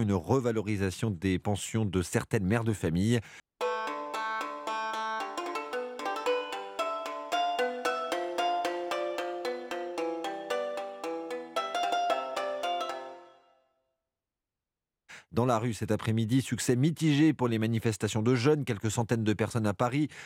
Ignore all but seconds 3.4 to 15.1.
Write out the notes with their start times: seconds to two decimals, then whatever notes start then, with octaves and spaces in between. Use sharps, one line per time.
3.61 A3 B4
3.87 D3
4.14 A3 A4
4.41 D3
4.67 A3
4.93 A3
5.20 D3 G4
5.37 F4
5.46 D3
5.55 A4
5.73 B3
5.99 D3
6.05 G4
6.16 A4
6.26 D3 B4
6.52 G3
6.79 D3 E5
7.06 D3
7.32 D3 F5
7.59 B3
7.85 B3 E5
8.12 F3
8.38 D3 F5
8.65 F3
8.91 F3 D5
9.18 F3
9.45 B3
9.71 F3
9.98 E3
10.24 G3
10.50 B3 D5
10.77 G3
11.04 E3
11.30 B3
11.56 G3 E5
11.75 F5
11.83 G3
11.92 F5
12.10 C3 E5
12.36 C3 D5
12.63 F3 F5
12.80 E5
12.89 C3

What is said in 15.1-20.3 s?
Dans la rue cet après-midi, succès mitigé pour les manifestants manifestations de jeunes, quelques centaines de personnes à Paris,